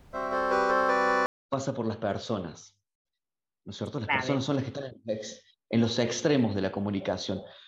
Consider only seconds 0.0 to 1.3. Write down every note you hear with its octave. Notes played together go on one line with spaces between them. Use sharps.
G3 C4 F#4 C5 E5
A4 C5
G4 B4
A4 C5
B4 D5